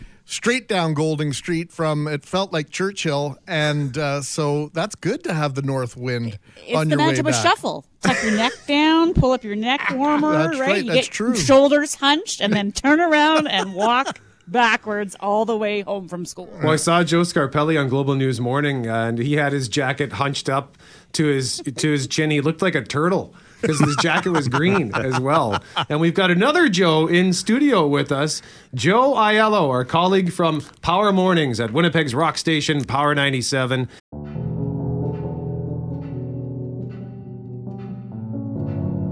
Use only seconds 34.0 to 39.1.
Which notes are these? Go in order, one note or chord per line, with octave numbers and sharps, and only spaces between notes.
D2
E1
C#3
E1
D3
E2
E1
D3
C#4
B2
C#4
B2
G3
G3
B2
B2
G3
G3
A2
C#4
G1
F#2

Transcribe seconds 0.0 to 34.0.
straight down Goulding Street from it felt like Churchill. And uh, so that's good to have the north wind It's on your way magic of a back. shuffle. Tuck your neck down, pull up your neck warmer, That's right, You that's get true. shoulders hunched, and then turn around and walk backwards all the way home from school. Well, I saw Joe Scarpelli on Global News Morning, and he had his jacket hunched up to his to his chin. He looked like a turtle because his jacket was green as well. And we've got another Joe in studio with us, Joe Aiello, our colleague from Power Mornings at Winnipeg's rock station Power 97.